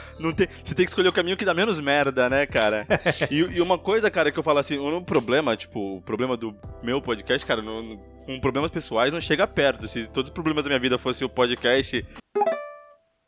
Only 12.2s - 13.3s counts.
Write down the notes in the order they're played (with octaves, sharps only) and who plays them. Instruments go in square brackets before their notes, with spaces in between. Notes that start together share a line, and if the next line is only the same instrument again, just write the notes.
[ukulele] G#4
G#5
E5
D5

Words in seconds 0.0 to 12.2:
Não tem, você tem que escolher o caminho que dá menos merda, né, cara? e, e, uma coisa, cara, que eu falo assim, um problema, tipo, o problema do meu podcast, cara, no, com problemas pessoais não chega perto. Se todos os problemas da minha vida fossem o podcast uhum.